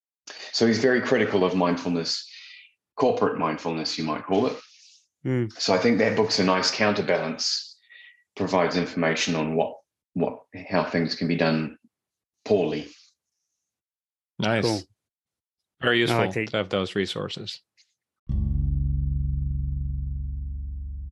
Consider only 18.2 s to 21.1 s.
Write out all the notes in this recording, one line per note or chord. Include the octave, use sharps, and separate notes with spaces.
F#1 C#2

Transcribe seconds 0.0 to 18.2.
So he's very critical of mindfulness, corporate mindfulness, you might call it. Mm. So I think that book's a nice counterbalance, provides information on what what how things can be done poorly. Nice. Cool. Very useful like to have those resources.